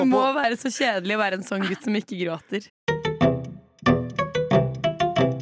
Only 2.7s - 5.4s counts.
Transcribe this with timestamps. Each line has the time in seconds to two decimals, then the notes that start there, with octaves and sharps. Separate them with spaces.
2.88 A#4
3.05 A4
3.21 E2 C3 E3
3.86 E2 B2 D5
4.19 C#5
4.35 B4
4.51 C2 C3 E3
4.84 E4
5.00 F4
5.17 C3 E3 E4